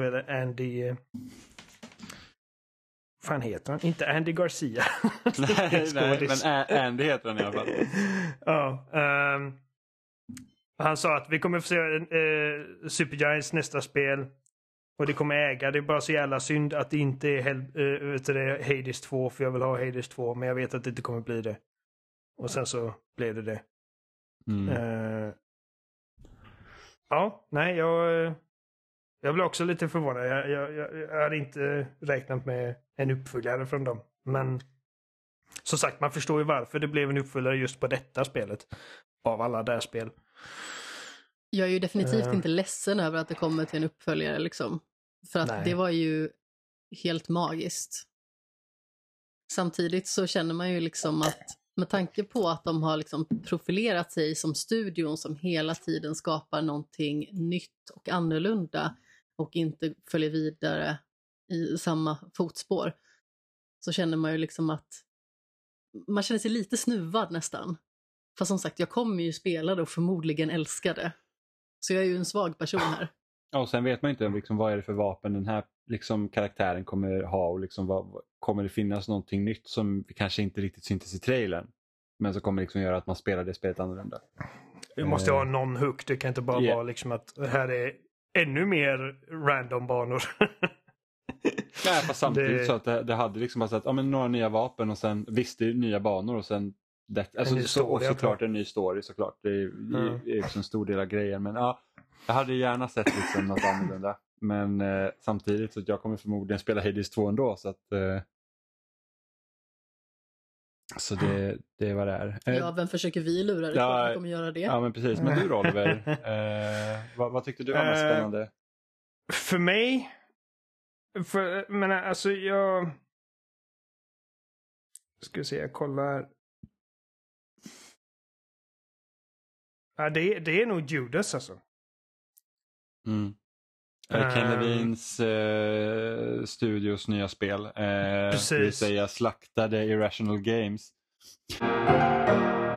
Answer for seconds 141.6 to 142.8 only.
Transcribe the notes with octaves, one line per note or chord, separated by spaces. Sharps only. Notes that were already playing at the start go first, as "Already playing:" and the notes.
Already playing: C2 A#2 G3 A#3
D#2 D3 F3 C4 F5
G5
A#2 G3 A#3 D#5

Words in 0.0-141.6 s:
vet Andy... Uh, fan heter han? Inte Andy Garcia. nej, nej, men Andy heter han i alla fall. ja. Um, han sa att vi kommer få se uh, Supergiants nästa spel. Och det kommer äga. Det är bara så jävla synd att det inte är Hel uh, det, Hades 2. För jag vill ha Hades 2. Men jag vet att det inte kommer bli det. Och sen så blev det det. Mm. Uh, ja, nej, jag, jag blev också lite förvånad. Jag, jag, jag, hade inte räknat med en uppföljare från dem. Men som sagt, man förstår ju varför det blev en uppföljare just på detta spelet. Av alla där spel. Jag är ju definitivt uh, inte ledsen över att det kommer till en uppföljare liksom. För att nej. det var ju helt magiskt. Samtidigt så känner man ju liksom att med tanke på att de har liksom profilerat sig som studion som hela tiden skapar någonting nytt och annorlunda och inte följer vidare i samma fotspår, så känner man ju liksom att man känner sig lite snuvad nästan. Fast som sagt, jag kommer ju spela det och förmodligen älska det. Så jag är ju en svag person här. Ja, och sen vet man inte liksom, vad är det för vapen den här liksom, karaktären kommer ha och liksom, vad, kommer det finnas någonting nytt som kanske inte riktigt syntes i trailern. Men så kommer liksom göra att man spelar det spelet annorlunda. det måste ha någon hook. Det kan inte bara yeah. vara liksom att här är ännu mer random banor. Nej, fast samtidigt det... så att det, det hade liksom bara så att, ja, men några nya vapen och sen visst det är nya banor och sen det, alltså, så, och såklart en ny story såklart. Det är, mm. är också en stor del av grejen. Men ja, jag hade gärna sett liksom något annorlunda. Men eh, samtidigt så att jag kommer förmodligen spela Hades 2 ändå. Så, att, eh, så det, det är vad det är. Eh, ja, vem försöker vi lura dig ja, kommer göra det? Ja, men precis. Men du Oliver, eh, vad, vad, tyckte du var mest eh, spännande? För mig? För, men alltså jag... Ska se, jag kollar. Ja, det, det är nog Judas alltså. Mm. Uh, Ken Levins uh, studios nya spel. Uh, Precis. Det vill säga slaktade Irrational Games.